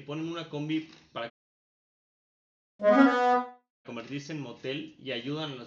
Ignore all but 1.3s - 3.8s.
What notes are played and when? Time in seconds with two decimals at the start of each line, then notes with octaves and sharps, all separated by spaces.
2.82 G#3
2.89 B3
2.96 C#4
3.04 B3